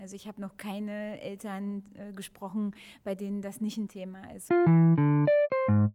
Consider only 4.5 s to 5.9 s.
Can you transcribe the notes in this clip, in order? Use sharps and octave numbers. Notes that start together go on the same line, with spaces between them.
F4
E3
D3
D5
C5
G#2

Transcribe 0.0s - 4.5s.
Also ich habe noch keine Eltern äh, gesprochen, bei denen das nicht ein Thema ist.